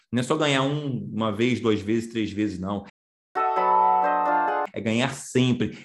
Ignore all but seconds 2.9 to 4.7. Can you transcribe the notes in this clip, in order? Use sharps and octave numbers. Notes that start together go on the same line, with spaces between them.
F#4 A4 D#5 E5
F#3 B3 A5 B5
D4 C5 D#5
D4 F4
G#4 F#5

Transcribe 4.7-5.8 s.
É ganhar sempre.